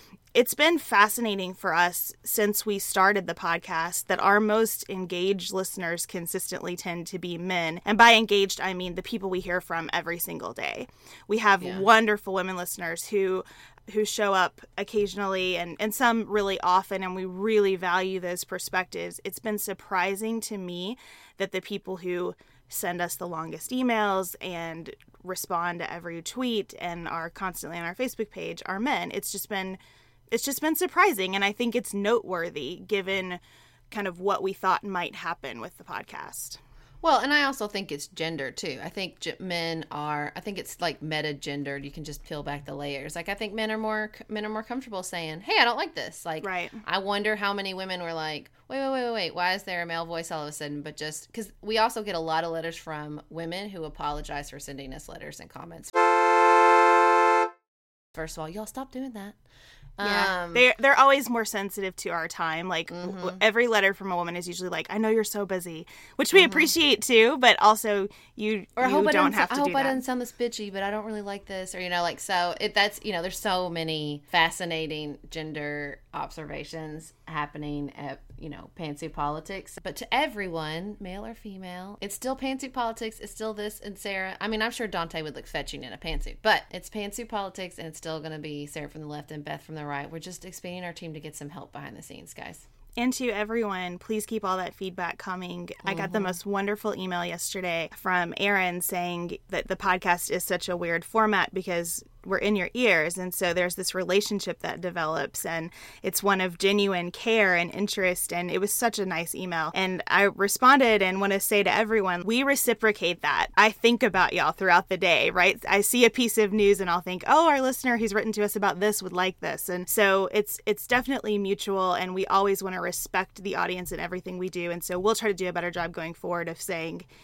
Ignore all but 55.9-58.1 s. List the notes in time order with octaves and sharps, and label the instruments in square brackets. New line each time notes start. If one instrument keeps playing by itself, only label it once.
[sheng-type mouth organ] F4 A4 C5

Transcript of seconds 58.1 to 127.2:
First of all, y'all stop doing that. Yeah, Um, they're they're always more sensitive to our time. Like w- every letter from a woman is usually like, "I know you're so busy," which we appreciate too. But also, you or I you hope I don't have to I hope do I didn't sound this bitchy, but I don't really like this, or you know, like so. It that's you know, there's so many fascinating gender observations happening at you know pantsuit politics. But to everyone, male or female, it's still pantsuit politics. It's still this and Sarah. I mean, I'm sure Dante would look fetching in a pantsuit, but it's pantsuit politics, and it's still going to be Sarah from the left and Beth from the right. We're just expanding our team to get some help behind the scenes, guys. And to everyone, please keep all that feedback coming. I got the mhm. most wonderful email yesterday from Aaron saying that the podcast is such a weird format because we're in your ears. And so there's this relationship that develops, and it's one of genuine care and interest. And it was such a nice email. And I responded and want to say to everyone, we reciprocate that. I think about y'all throughout the day, right? I see a piece of news and I'll think, oh, our listener who's written to us about this would like this. And so it's it's definitely mutual and we always want to respect the audience and everything we do. And so we'll try to do a better job going forward of saying,